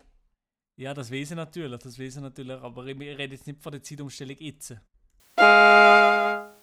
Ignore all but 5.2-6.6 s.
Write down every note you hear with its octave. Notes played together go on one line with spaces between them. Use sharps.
G#3 F5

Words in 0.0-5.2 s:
Ja, das weiß ich natürlich, das weiß ich natürlich. Aber ich, ich rede jetzt nicht von der Zeitumstellung jetzt.